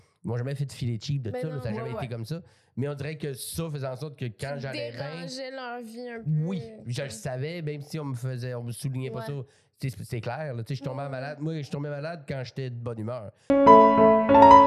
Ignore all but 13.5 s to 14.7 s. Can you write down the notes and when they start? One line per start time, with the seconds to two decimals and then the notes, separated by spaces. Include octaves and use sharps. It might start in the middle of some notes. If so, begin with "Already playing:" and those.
Already playing: C#4
13.66 A3 B5
13.98 A3
14.29 C#4
14.34 A5
14.42 A#5
14.51 B5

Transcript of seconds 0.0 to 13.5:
Ils m'ont jamais fait de filet cheap de Ben ça, non, là, ça n'a jamais ouais, été comme ça. Mais on dirait que ça faisait en sorte que quand j'allais bien. dérangeais leur vie un peu. Oui, je le savais, même si on me faisait, on me soulignait pas ça. C'est clair, là, tu sais, je tombais malade. Moi, je tombais malade quand j'étais de bonne humeur.